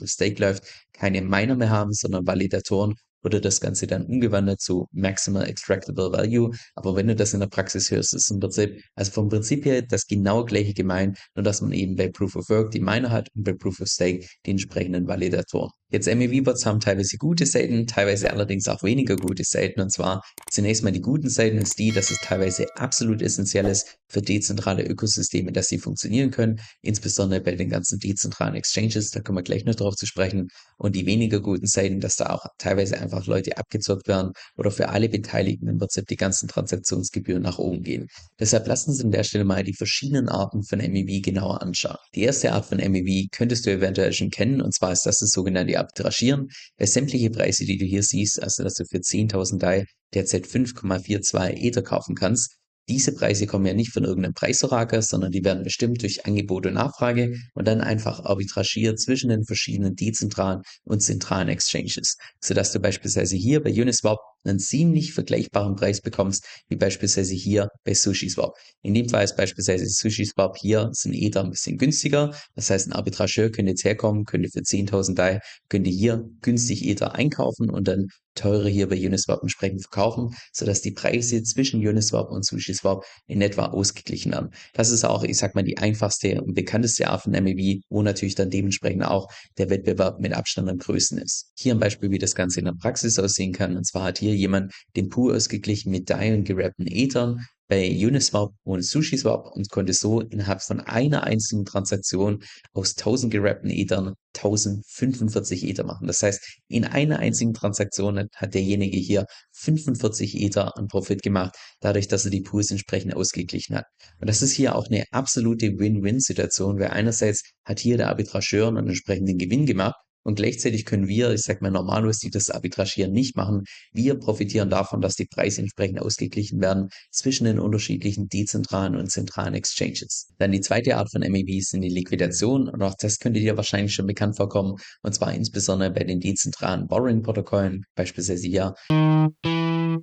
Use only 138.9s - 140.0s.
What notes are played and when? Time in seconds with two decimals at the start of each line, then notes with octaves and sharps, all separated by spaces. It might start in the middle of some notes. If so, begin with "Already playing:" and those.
Already playing: D#3
139.45 E3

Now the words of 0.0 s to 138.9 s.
of Stake läuft, keine Miner mehr haben, sondern Validatoren, wurde das Ganze dann umgewandelt zu Maximal Extractable Value. Aber wenn du das in der Praxis hörst, ist im Prinzip, also vom Prinzip her das genau gleiche gemeint, nur dass man eben bei Proof of Work die Miner hat und bei Proof of Stake die entsprechenden Validatoren. Jetzt MEV-Bots haben teilweise gute Seiten, teilweise allerdings auch weniger gute Seiten. Und zwar zunächst mal die guten Seiten ist die, dass es teilweise absolut essentiell ist für dezentrale Ökosysteme, dass sie funktionieren können, insbesondere bei den ganzen dezentralen Exchanges, da kommen wir gleich noch drauf zu sprechen. Und die weniger guten Seiten, dass da auch teilweise einfach Leute abgezockt werden oder für alle Beteiligten im Prinzip die ganzen Transaktionsgebühren nach oben gehen. Deshalb lassen Sie an der Stelle mal die verschiedenen Arten von MEV genauer anschauen. Die erste Art von MEV könntest du eventuell schon kennen, und zwar ist das das sogenannte arbitragieren, weil sämtliche Preise, die du hier siehst, also dass du für 10.000 DAI derzeit 5,42 Ether kaufen kannst, diese Preise kommen ja nicht von irgendeinem Preisorakel, sondern die werden bestimmt durch Angebot und Nachfrage und dann einfach arbitragiert zwischen den verschiedenen dezentralen und zentralen Exchanges, sodass du beispielsweise hier bei Uniswap einen ziemlich vergleichbaren Preis bekommst, wie beispielsweise hier bei SushiSwap. In dem Fall ist beispielsweise SushiSwap hier sind Ether ein bisschen günstiger. Das heißt, ein Arbitrageur könnte jetzt herkommen, könnte für 10.000 DAI, könnte hier günstig Ether einkaufen und dann teure hier bei Uniswap entsprechend verkaufen, sodass die Preise zwischen Uniswap und SushiSwap in etwa ausgeglichen werden. Das ist auch, ich sag mal, die einfachste und bekannteste Art von MEV, wo natürlich dann dementsprechend auch der Wettbewerb mit Abstand am größten ist. Hier ein Beispiel, wie das Ganze in der Praxis aussehen kann. Und zwar hat hier jemand den Pool ausgeglichen mit und gerappten Ethern bei Uniswap und SushiSwap und konnte so innerhalb von einer einzigen Transaktion aus 1000 gerappten Ethern 1045 Ether machen. Das heißt, in einer einzigen Transaktion hat derjenige hier 45 Ether an Profit gemacht, dadurch, dass er die Pools entsprechend ausgeglichen hat. Und das ist hier auch eine absolute Win-Win-Situation, weil einerseits hat hier der Arbitrageur einen entsprechenden Gewinn gemacht und gleichzeitig können wir, ich sag mal normalos, die das Arbitragieren nicht machen, wir profitieren davon, dass die Preise entsprechend ausgeglichen werden zwischen den unterschiedlichen dezentralen und zentralen Exchanges. Dann die zweite Art von MEVs sind die Liquidation. Und auch das könnte dir wahrscheinlich schon bekannt vorkommen. Und zwar insbesondere bei den dezentralen Borrowing-Protokollen, beispielsweise hier